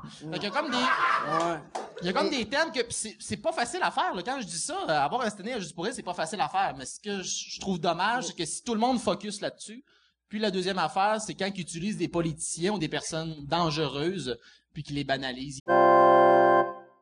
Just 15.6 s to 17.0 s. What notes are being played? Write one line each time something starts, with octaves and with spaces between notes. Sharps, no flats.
C3 G3 F4 C5 G6